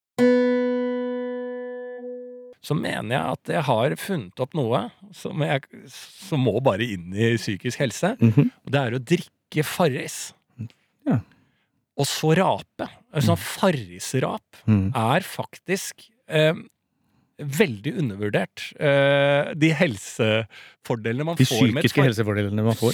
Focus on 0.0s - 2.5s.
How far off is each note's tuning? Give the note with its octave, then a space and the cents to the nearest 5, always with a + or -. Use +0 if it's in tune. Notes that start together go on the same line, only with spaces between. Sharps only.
B3 +5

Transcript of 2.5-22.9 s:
så mener jeg at jeg har funnet opp noe som, jeg, som må bare inn i psykisk helse. Mhm. Og det er å drikke Farris. Ja. Og så rape. Sånn Farris-rap Mm. er faktisk eh, veldig undervurdert. Eh, de helsefordelene man De får med De psykiske helsefordelene man får.